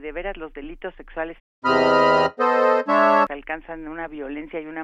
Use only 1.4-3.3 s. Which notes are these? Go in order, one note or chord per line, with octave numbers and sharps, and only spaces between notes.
E2 C3 C4 D#5 B5 F6
B3 A4 C5 D#5
G#3 D4 C#5 E5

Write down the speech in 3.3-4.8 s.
alcanzan una violencia y una